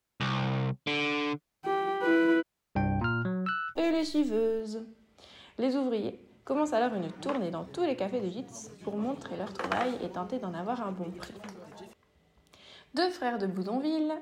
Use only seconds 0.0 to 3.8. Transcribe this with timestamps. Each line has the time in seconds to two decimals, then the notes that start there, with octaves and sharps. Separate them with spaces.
0.21 C2
0.87 D3
1.66 G4
2.03 E4 B4
2.75 C2 G2 G5
3.01 A#2 F6
3.25 F#3
3.46 E6 F#6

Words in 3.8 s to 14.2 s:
et lessiveuse. Les ouvriers commencent alors une tournée dans tous les cafés de Gitz pour montrer leur travail et tenter d'en avoir un bon prix. Deux frères de Boudonville,